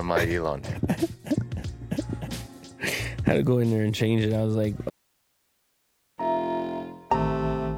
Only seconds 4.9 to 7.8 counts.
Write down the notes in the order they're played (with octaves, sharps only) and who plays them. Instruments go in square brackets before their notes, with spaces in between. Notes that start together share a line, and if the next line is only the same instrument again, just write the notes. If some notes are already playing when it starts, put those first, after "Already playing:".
[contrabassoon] F1 [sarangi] F4 [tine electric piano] E5 A#5
[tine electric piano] A1 D#3 [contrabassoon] C3 [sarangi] A3 [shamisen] A#5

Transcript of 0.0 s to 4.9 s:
am I Elon? had to go in there and change it. I was like, I